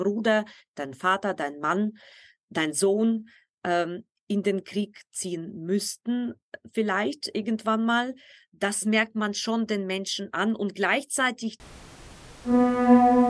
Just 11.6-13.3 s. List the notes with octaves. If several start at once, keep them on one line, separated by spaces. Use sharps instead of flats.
B3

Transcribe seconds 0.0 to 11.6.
Bruder, dein Vater, dein Mann, dein Sohn ähm, in den Krieg ziehen müssten, vielleicht irgendwann mal. Das merkt man schon den Menschen an und gleichzeitig